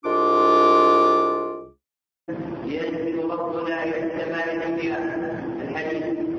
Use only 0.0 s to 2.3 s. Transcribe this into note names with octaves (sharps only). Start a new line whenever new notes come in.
C2 G#3 D4 F4 D6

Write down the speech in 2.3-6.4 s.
ينزل ربنا إلى السماء الدنيا الحديث.